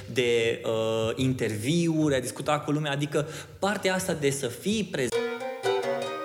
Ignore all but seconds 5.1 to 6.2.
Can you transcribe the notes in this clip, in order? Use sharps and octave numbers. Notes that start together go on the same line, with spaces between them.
B3 A#4
C4
G4 A4 B4 F#5
C#3 B3 F5 A#5
D#4 D#5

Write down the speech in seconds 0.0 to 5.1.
de uh, interviuri, ai discutat cu lumea, adică partea asta de să fii